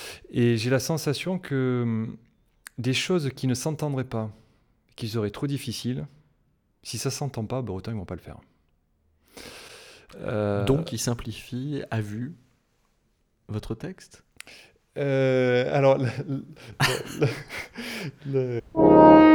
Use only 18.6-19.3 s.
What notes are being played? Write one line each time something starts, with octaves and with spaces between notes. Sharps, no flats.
D#2 C#3 F3 G#3 D#4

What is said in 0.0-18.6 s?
Et j'ai la sensation que hum, des choses qui ne s'entendraient pas, qui seraient trop difficiles, si ça s'entend pas, bah, autant ils vont pas le faire. Donc il simplifie à vue votre texte? Euh, alors,